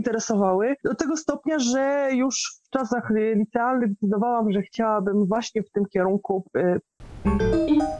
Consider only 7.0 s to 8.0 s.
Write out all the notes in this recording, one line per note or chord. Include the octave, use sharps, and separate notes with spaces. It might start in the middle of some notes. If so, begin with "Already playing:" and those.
C#2 G3 G#3 A5 C#6
G1 A2 F#3 A4 G6
E4 D#5
D4 D#4
D#5 F#5 G5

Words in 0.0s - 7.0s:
interesowały. Do tego stopnia, że już w czasach licealnych zdecydowałam, że chciałabym właśnie w tym kierunku e,